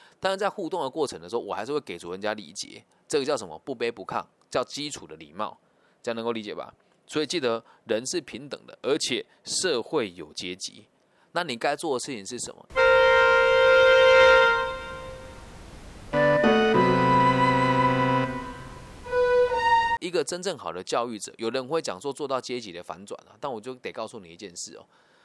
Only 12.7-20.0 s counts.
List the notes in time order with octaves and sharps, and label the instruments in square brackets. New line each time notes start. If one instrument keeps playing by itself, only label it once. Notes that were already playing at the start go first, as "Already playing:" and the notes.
[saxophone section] A#4 C5
[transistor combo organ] D3 B3 [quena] D5
[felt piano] A3 [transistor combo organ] D#5 F#5
[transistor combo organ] C3 B3 [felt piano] F#3 [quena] B5
[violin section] B4
A#5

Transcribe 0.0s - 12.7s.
但是在互动的过程的时候，我还是会给足人家礼节。这个叫什么？不卑不亢。叫基础的礼貌，这样能够理解吧？所以记得人是平等的，而且社会有阶级。那你该做的事情是什么？